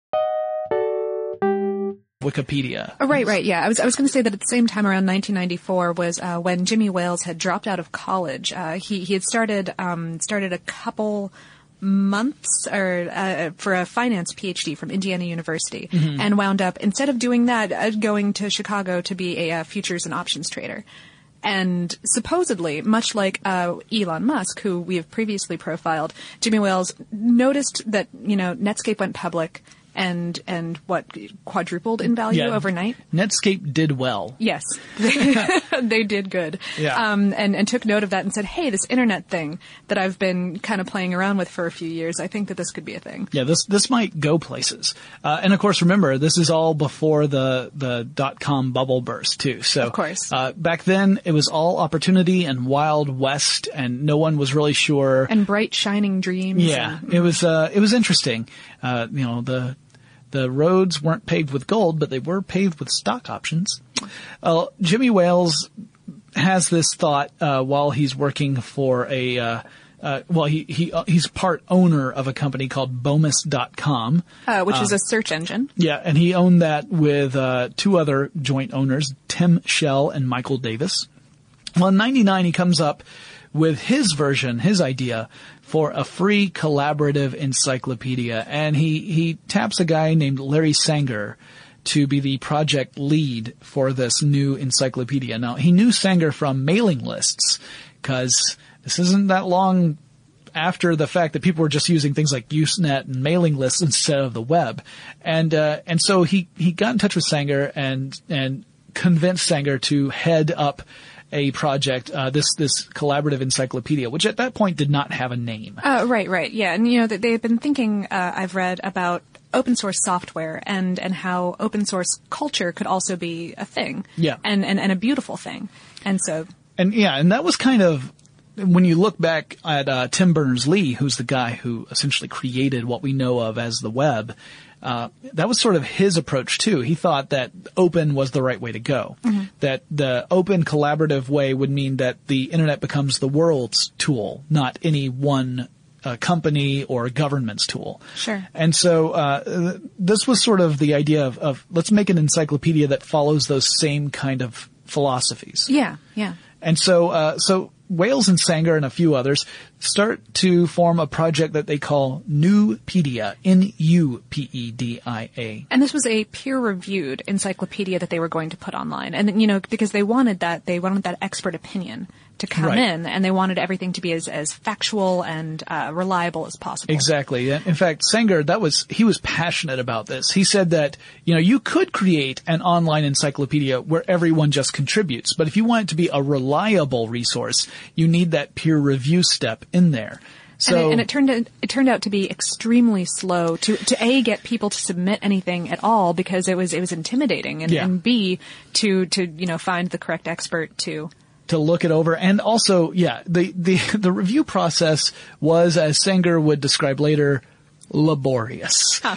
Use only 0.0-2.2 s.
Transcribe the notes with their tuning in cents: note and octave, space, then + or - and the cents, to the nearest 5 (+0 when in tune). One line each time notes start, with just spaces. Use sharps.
D#5 +0 F#5 +0
F#4 +10 A4 +0 D5 +0
G#3 -30 G4 +0